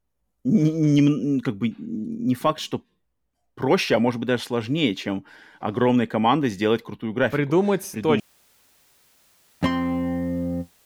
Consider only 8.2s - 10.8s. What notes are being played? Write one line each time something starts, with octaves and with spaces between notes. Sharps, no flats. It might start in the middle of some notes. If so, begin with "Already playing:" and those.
F2 C4 C6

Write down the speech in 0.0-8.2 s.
не, не, как бы не факт, что проще, а может быть даже сложнее, чем огромной командой сделать крутую графику. Придумать, Придумать.